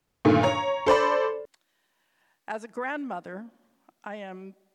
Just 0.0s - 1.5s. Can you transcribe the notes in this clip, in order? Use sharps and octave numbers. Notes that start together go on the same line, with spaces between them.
G2 A#2 D3 D#3 A3
C#5 A#5
A4 C5 D5 B5